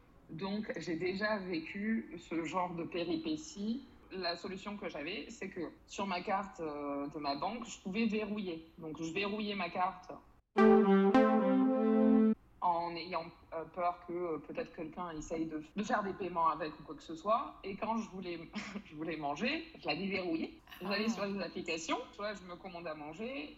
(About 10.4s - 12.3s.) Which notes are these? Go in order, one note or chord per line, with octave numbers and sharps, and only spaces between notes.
A3 G4
G3
A3 C4
G3
A3